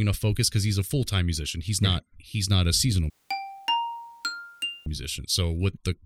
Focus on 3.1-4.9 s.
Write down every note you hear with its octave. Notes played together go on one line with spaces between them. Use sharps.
G5
A#5
F6
F7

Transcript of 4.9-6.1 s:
musician. So with the